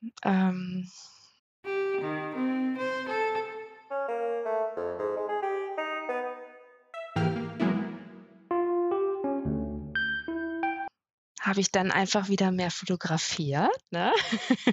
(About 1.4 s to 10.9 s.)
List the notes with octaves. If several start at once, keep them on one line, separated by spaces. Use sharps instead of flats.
G4
D#3
C4
C5
A4
C#4
A#3
A3
F2
G#2
G#3
G#4
G4
D#4
B3
E5
G#2 E3 A#3 G4 G5 F6
A#3
E3 F#3 G#3 A#3 B3 E4
F4
G4
C#4
D2
G6
E4
G5